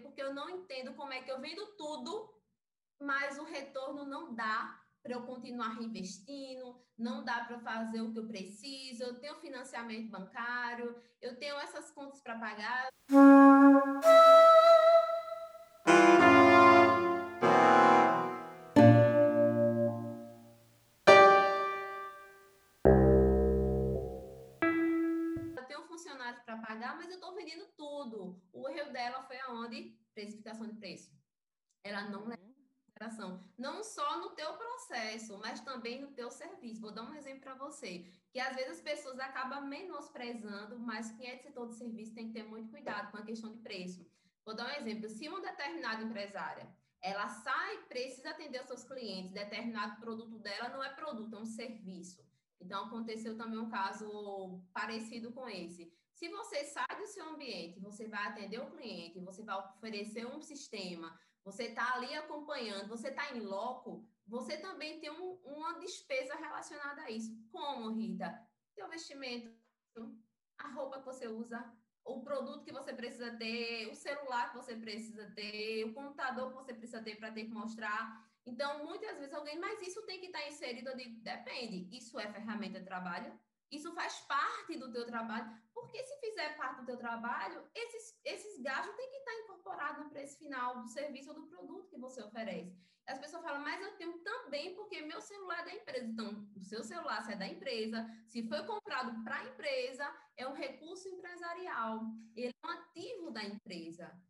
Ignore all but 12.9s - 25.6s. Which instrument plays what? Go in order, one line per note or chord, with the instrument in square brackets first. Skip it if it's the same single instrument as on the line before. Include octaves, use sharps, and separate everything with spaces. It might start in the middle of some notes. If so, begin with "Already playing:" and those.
[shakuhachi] C#4
E5
[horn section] E3 G3 F4
F#2 A2 F4
B2 E3 F#3 A#3 C4
[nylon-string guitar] A#2 D4
[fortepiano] G4 D5 G5
[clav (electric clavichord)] C2
E4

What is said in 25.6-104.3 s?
eu tenho funcionários para pagar, mas eu estou vendendo tudo. O erro dela foi aonde? Precificação de preço. Ela não leva em consideração, não só no teu processo, mas também no teu serviço. Vou dar um exemplo para você, que às vezes as pessoas acabam menosprezando, mas quem é de setor de serviço tem que ter muito cuidado com a questão de preço. Vou dar um exemplo, se uma determinada empresária ela sai, precisa atender os seus clientes, determinado produto dela não é produto, é um serviço. Então, aconteceu também um caso parecido com esse. Se você sai do seu ambiente, você vai atender o cliente, você vai oferecer um sistema, você está ali acompanhando, você está em loco, você também tem um, uma despesa relacionada a isso. Como, Rita? Seu vestimento, a roupa que você usa, o produto que você precisa ter, o celular que você precisa ter, o computador que você precisa ter para ter que mostrar. Então, muitas vezes alguém, mas isso tem que estar inserido, eu digo, depende. Isso é ferramenta de trabalho? Isso faz parte do teu trabalho, porque se fizer parte do teu trabalho, esses, esses gastos têm que estar incorporados no preço final do serviço ou do produto que você oferece. As pessoas falam, mas eu tenho também porque meu celular é da empresa. Então, o seu celular, se é da empresa, se foi comprado para a empresa, é um recurso empresarial. Ele é um ativo da empresa.